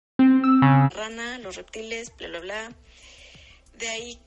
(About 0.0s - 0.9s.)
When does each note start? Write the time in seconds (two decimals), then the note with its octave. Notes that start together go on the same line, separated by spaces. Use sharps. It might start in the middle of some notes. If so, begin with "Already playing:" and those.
0.19 C4
0.44 E6
0.62 C#3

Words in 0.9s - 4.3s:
rana, los reptiles, bla, bla, bla. De ahí